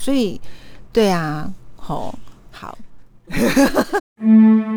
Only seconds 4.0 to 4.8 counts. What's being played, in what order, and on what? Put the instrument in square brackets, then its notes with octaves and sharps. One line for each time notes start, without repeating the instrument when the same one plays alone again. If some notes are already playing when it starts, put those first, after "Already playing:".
[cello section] A3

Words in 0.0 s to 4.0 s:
所以，对啊，好，好。